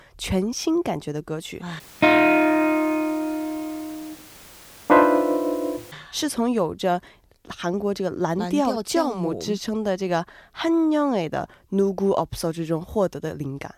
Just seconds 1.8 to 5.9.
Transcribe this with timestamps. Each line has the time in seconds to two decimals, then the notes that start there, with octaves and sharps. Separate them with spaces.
2.02 D#4 F4
4.90 D4 D#4 F4 B4 C5 E5